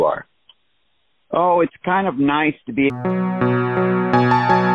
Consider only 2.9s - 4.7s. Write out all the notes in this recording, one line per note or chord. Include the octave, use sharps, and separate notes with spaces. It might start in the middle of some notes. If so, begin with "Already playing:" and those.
Already playing: B2
F#3
B2
F#3
B2 G#5
A5
F#3 G#5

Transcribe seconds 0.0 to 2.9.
are? Oh, it's kind of nice to be